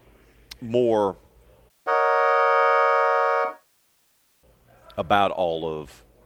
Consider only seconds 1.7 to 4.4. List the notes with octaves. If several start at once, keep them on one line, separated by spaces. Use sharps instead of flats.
A#4 C#5 D#5 F#5